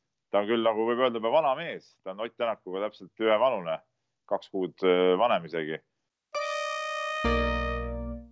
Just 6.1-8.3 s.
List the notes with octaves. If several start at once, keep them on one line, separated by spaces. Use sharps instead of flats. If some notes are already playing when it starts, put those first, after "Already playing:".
D5 D#5 D6
B1 A#3 D5